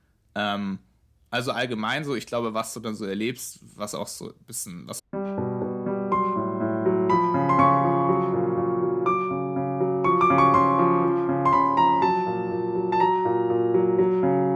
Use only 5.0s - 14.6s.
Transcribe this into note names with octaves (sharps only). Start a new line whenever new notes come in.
G3
B2
B2
G3
F#3 C6
A2
A2
F#3
F3 B5
C#3
C6
C#3 C#6
F3
F#3
A#2
A#2
F#3
F#3 D6
C#3
C#3
F#3
F3 C#6
D6
C#3
C#6
C#3 C6
F3
F3
C#3
C6
C#3 B5
F3 A#5
F#3 A5
A#2
A#2
F#3
A5
F#3 A#5
A#2
A#2
F#3
F#3
C#3